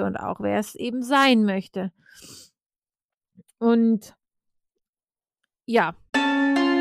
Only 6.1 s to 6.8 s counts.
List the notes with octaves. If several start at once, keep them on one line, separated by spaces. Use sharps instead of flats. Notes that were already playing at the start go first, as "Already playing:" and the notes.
C#4 A5
F4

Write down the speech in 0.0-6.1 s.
und auch wer es eben sein möchte. Und ja,